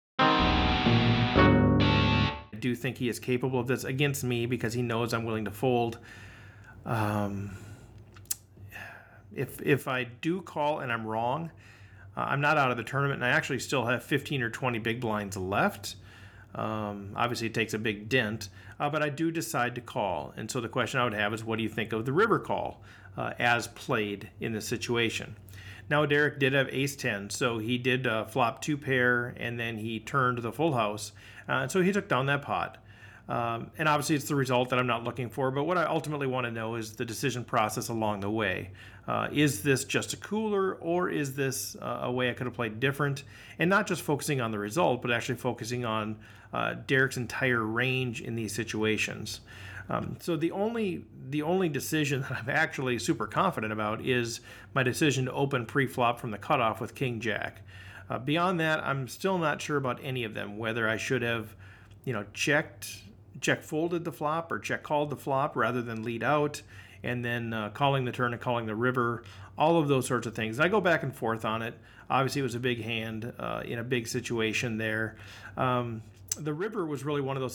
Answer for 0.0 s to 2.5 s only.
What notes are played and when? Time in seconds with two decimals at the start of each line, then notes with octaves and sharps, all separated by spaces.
0.19 B2 D#3 G3 C4
0.40 D#1 A#1
0.84 A1 A#2
1.36 G1 D2 G#2 F#3 B3 F#4
1.81 A3 D5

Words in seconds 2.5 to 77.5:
do think he is capable of this against me because he knows I'm willing to fold. Um, if if I do call and I'm wrong, uh, I'm not out of the tournament, and I actually still have 15 or 20 big blinds left. Um, obviously, it takes a big dent, uh, but I do decide to call. And so the question I would have is, what do you think of the river call uh, as played in this situation? Now, Derek did have ace 10, so he did uh, flop two pair, and then he turned the full house. Uh, so he took down that pot. Um, and obviously, it's the result that I'm not looking for. But what I ultimately want to know is the decision process along the way. Uh, is this just a cooler, or is this uh, a way I could have played different? And not just focusing on the result, but actually focusing on uh, Derek's entire range in these situations. Um, so the only the only decision that I'm actually super confident about is my decision to open pre-flop from the cutoff with King Jack. Uh, beyond that, I'm still not sure about any of them. Whether I should have, you know, checked check folded the flop or check called the flop rather than lead out and then uh, calling the turn and calling the river, all of those sorts of things. I go back and forth on it. Obviously, it was a big hand uh, in a big situation there. Um, the river was really one of those